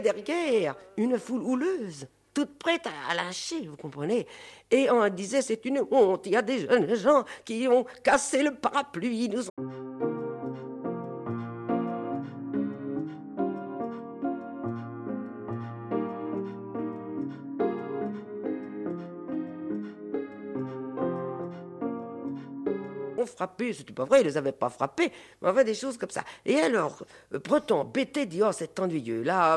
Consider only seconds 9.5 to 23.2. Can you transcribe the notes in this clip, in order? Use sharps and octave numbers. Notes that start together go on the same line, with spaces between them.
C3
D#3 A#3 F4 A#4
C3
F3 A#3
A#2
F3 A#3 C#4 F4
C#3
G#3 C#4
D#3
G3 C#4 F4
A#3
C#4 F4
A#2
G#3 C4
A#2
G3 A#3 D#4
G3
A#3 D#4
C#3
G3 A#3 F4 G#4
G#3
C4 D#4 G#4
F3
C4 D#4
G#3
C#4 G#4
C3
F3 C4 G4 C5
F3
A#3 C#4
C#3
G3 C#4 G#4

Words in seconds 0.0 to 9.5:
derrière, une foule houleuse, toute prête à lâcher, vous comprenez. Et on disait, c'est une honte, il y a des jeunes gens qui ont cassé le parapluie, ils nous